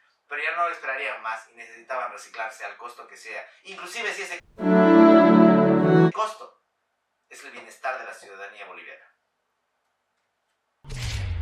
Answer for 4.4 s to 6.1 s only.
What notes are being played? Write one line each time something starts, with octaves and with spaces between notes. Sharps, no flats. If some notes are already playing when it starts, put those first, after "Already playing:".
F#3 A3 D4 E4
D3 F#3 A3
E3 F#4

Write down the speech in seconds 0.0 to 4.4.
pero ya no esperarían más y necesitaban reciclarse al costo que sea, inclusive si ese